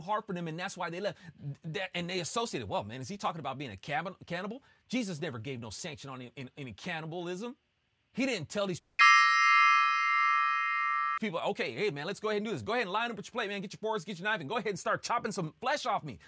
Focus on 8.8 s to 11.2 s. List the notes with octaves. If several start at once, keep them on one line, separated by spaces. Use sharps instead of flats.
D6 E6 G#6 A#6 C7 D#7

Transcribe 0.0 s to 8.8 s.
hard for them, and that's why they left. And they associated, well, man, is he talking about being a cannibal? Jesus never gave no sanction on any cannibalism. He didn't tell these